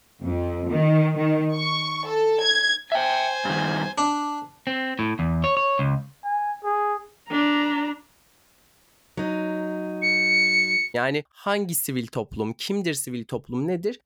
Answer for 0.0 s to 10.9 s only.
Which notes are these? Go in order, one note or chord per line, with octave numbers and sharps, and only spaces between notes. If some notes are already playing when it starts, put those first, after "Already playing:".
F2
D#3
D#3
C#6
A4
G#6
C5 E5 G5 G#5
G2 D#3
D4
C4
A2
E2
C#5
C#5
C#2
G#5
G#4
D4 A#5
F#3 D#4
C#7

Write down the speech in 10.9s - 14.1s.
Yani hangi sivil toplum, kimdir sivil toplum nedir?